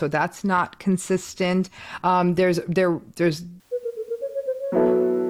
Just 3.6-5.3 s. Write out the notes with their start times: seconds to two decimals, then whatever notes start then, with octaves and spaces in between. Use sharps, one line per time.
3.71 B4
3.84 A#4
3.96 A4
4.09 A#4
4.21 C#5
4.34 C#5
4.47 C5
4.60 C#5
4.72 F#3 B3 E4 A4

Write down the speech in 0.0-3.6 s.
So that's not consistent. Um, there's there there's